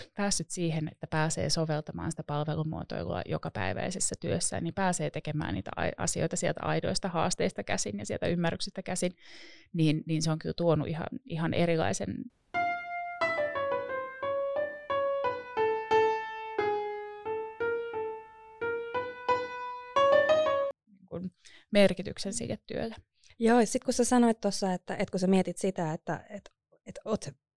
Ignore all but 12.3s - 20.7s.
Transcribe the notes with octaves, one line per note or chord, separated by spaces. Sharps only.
F5
E5
D5
C#5
B4
C5
C#5
D5
C#5
B4
A4
A4
G#4
A4
A#4
A4
A#4
B4
B4
C#5
D5
D#5
C#5